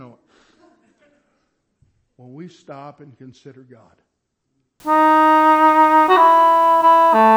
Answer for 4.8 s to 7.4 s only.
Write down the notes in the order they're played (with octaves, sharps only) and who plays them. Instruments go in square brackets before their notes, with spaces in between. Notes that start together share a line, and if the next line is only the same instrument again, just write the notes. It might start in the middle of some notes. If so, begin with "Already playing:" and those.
[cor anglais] D#4
F#4
E4
E4
A3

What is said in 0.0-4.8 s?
know it. When we stop and consider God,